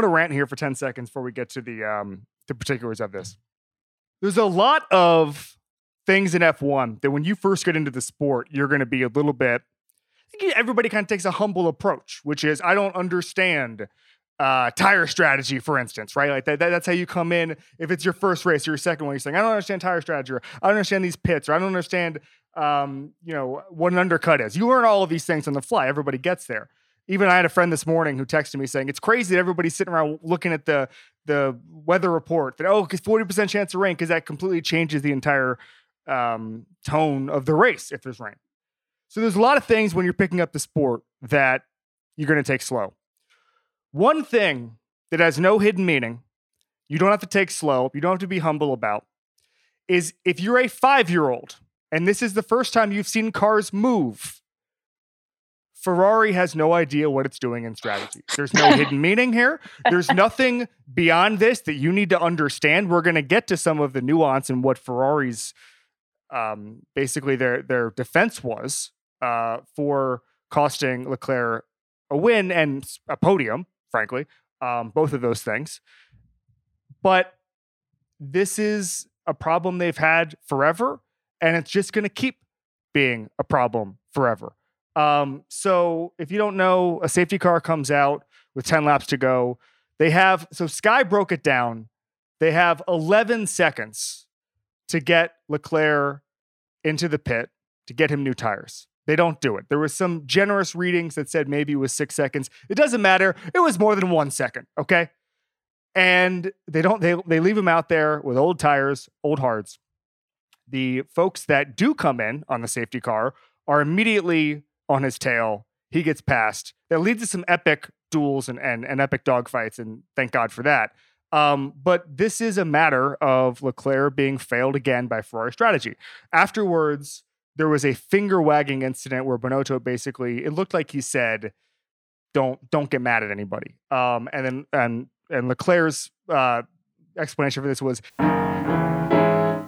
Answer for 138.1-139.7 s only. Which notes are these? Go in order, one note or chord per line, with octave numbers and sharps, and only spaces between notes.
F#1 F#2 D#3
D#2 C#3 E3
G#2 E3 G#3 C#4 E4